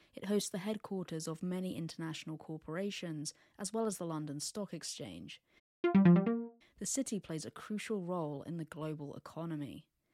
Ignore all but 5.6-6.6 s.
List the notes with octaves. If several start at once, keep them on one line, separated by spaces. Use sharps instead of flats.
F4
G3
F3
G3
A#3